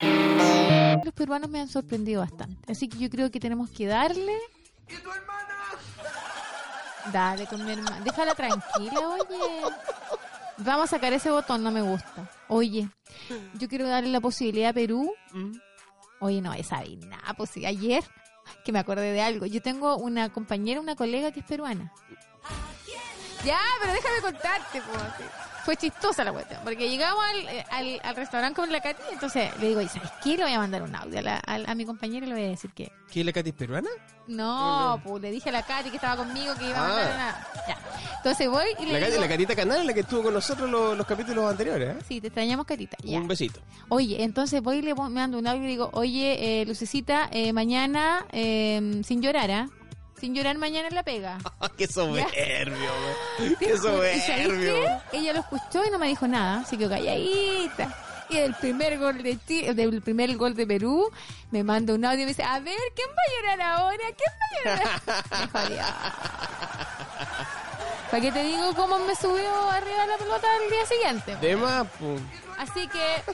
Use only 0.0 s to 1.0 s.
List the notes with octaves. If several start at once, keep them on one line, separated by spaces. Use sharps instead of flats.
E3 G3 D#4
F3
D3 D#3 D#5